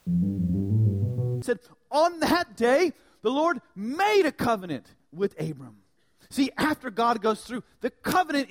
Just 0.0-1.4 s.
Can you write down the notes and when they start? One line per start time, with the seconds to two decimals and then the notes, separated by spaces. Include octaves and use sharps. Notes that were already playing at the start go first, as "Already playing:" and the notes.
0.06 F2
0.22 G2
0.38 F2
0.49 F2
0.54 G2
0.70 A2
0.85 G2
1.02 B2
1.18 B2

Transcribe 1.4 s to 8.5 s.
said, On that day, the Lord made a covenant with Abram. See, after God goes through, the covenant